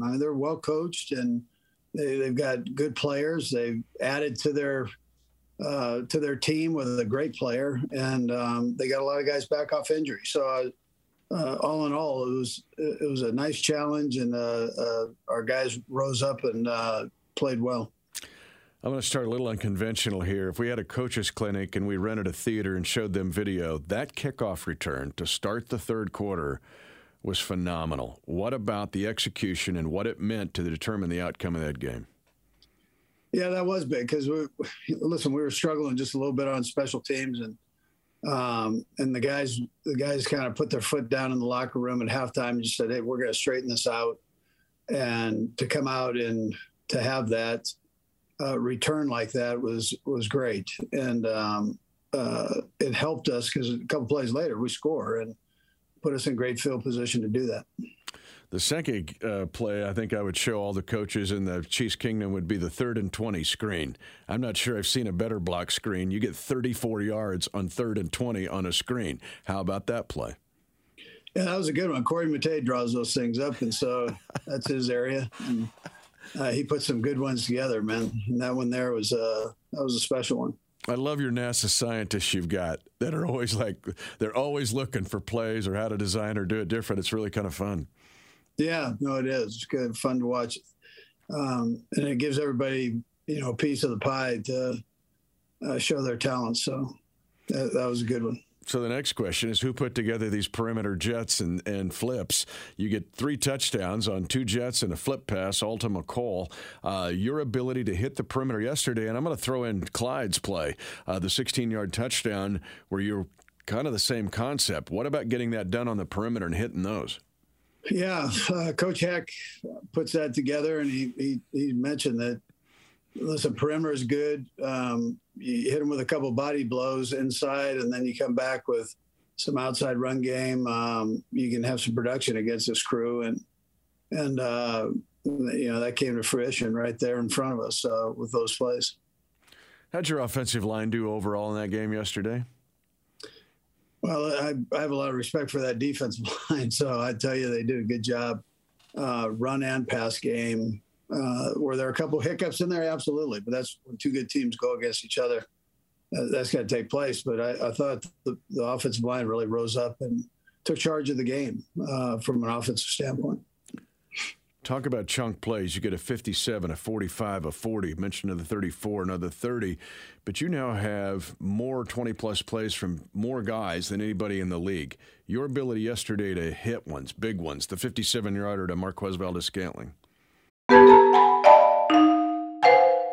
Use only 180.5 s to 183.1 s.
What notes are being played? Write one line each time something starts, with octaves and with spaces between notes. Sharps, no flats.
B3 G4 B4 A5 G#6
A4 A5 A#5
F#5 G#5 B5
D5 D#5 F5 G5 A5 B5
D#4 F5
B4 C5 F5 F#5 G#5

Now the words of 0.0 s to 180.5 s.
I mean, they're well coached and they, have got good players. They've added to their uh, to their team with a great player, and um, they got a lot of guys back off injury. So, uh, all in all, it was it was a nice challenge, and uh, uh, our guys rose up and uh, played well. I'm going to start a little unconventional here. If we had a coaches clinic and we rented a theater and showed them video, that kickoff return to start the third quarter was phenomenal. What about the execution and what it meant to determine the outcome of that game? Yeah, that was big because we listen. We were struggling just a little bit on special teams, and um, and the guys the guys kind of put their foot down in the locker room at halftime and just said, "Hey, we're going to straighten this out." And to come out and to have that uh, return like that was was great, and um, uh, it helped us because a couple plays later we score and put us in great field position to do that. The second uh, play, I think I would show all the coaches in the Chiefs Kingdom would be the third and 20 screen. I'm not sure I've seen a better block screen. You get 34 yards on third and 20 on a screen. How about that play? Yeah, that was a good one. Corey Matei draws those things up, and so that's his area. And, uh, he put some good ones together, man. And that one there was uh, that was a special one. I love your NASA scientists you've got that are always like they're always looking for plays or how to design or do it different. It's really kind of fun. Yeah, no, it is. It's good, fun to watch, um, and it gives everybody you know a piece of the pie to uh, show their talents. So that, that was a good one. So the next question is who put together these perimeter jets and, and flips? You get three touchdowns on two jets and a flip pass, all to Mecole. Uh, your ability to hit the perimeter yesterday, and I'm going to throw in Clyde's play, uh, the 16 yard touchdown where you're kind of the same concept. What about getting that done on the perimeter and hitting those? Yeah, uh, Coach Heck puts that together, and he, he, he mentioned that listen, perimeter is good. Um, you hit them with a couple body blows inside, and then you come back with some outside run game. Um, you can have some production against this crew, and and uh, you know that came to fruition right there in front of us uh, with those plays. How'd your offensive line do overall in that game yesterday? Well, I, I have a lot of respect for that defensive line, so I tell you they did a good job, uh, run and pass game. Uh, were there a couple hiccups in there? Absolutely, but that's when two good teams go against each other. Uh, that's got to take place. But I, I thought the, the, offensive line really rose up and took charge of the game uh, from an offensive standpoint. Talk about chunk plays. You get a 57, a 45, a 40, mentioned another 34, another 30. But you now have more 20 plus plays from more guys than anybody in the league. Your ability yesterday to hit ones, big ones, the 57 yarder to Marquez Valdes Scantling.